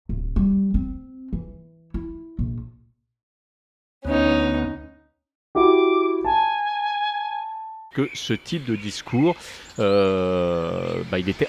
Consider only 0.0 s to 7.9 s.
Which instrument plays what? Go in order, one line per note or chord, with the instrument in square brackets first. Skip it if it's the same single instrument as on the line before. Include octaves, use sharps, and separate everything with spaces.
[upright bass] D1
G3
C4
E3
E4
A#1
[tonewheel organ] D2 B3 [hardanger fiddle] C#4 D#4
[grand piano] E4 F#4 G4 [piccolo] D6
[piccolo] G#5 [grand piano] A5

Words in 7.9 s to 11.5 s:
que ce type de discours, bah, il était